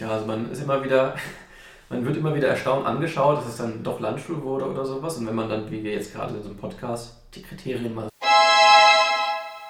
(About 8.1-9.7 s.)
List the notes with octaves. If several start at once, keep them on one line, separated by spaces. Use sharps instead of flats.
E5 G#5 C6 E6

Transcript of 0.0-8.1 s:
Ja. Also man ist immer wieder, man wird immer wieder erstaunt angeschaut, dass es dann doch Landstuhl wurde oder sowas. Und wenn man dann, wie wir jetzt gerade in so einem Podcast, die Kriterien mal